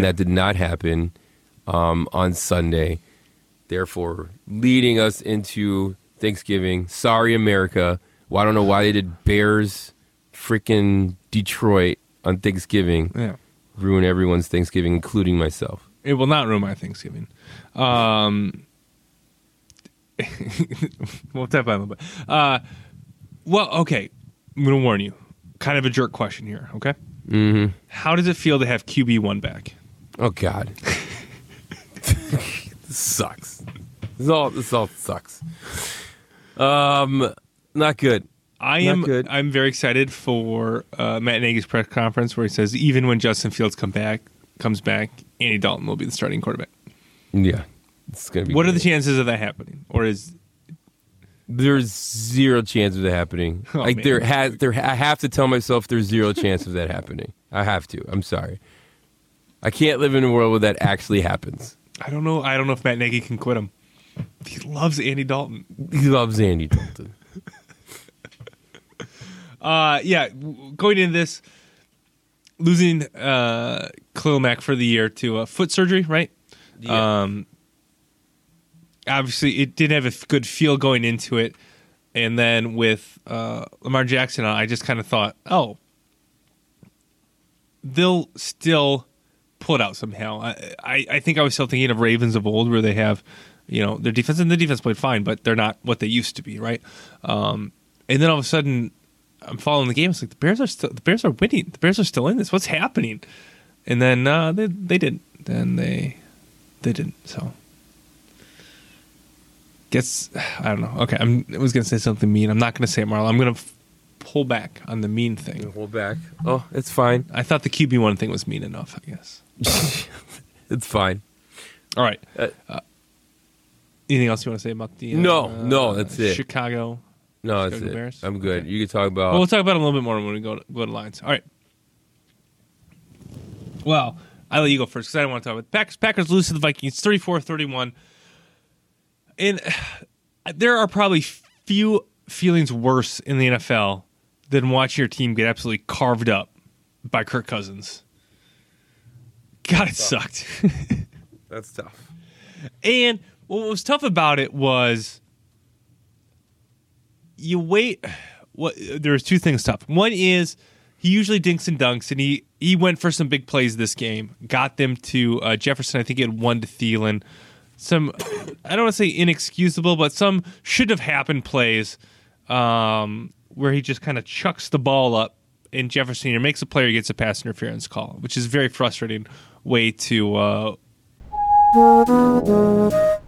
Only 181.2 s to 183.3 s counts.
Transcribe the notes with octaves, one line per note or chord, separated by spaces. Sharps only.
G#5
A#3
A#1 E2 B3
G#3
D#5